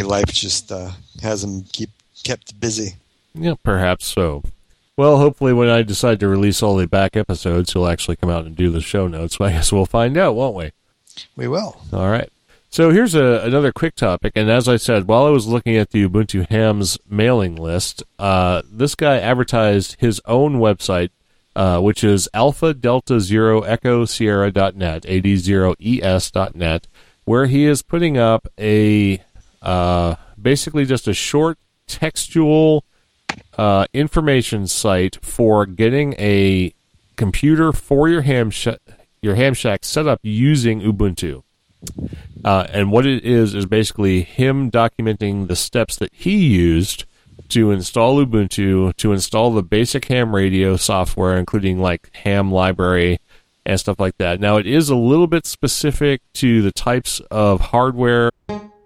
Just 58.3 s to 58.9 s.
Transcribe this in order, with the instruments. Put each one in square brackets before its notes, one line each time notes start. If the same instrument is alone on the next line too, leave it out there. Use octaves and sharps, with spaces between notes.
[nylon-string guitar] G#3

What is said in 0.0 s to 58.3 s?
life just uh, has him keep kept busy. Yeah, perhaps so. Well, hopefully, when I decide to release all the back episodes, he'll actually come out and do the show notes. So I guess we'll find out, won't we? We will. All right. So here's a, another quick topic, and as I said, while I was looking at the Ubuntu Hams mailing list, uh, this guy advertised his own website, uh, which is Alpha Delta Zero Echo Sierra dot net, AD0ES dot net, where he is putting up a uh, basically just a short textual uh, information site for getting a computer for your ham sh- your ham shack set up using Ubuntu. Uh, and what it is is basically him documenting the steps that he used to install Ubuntu, to install the basic ham radio software, including like ham library and stuff like that. Now, it is a little bit specific to the types of hardware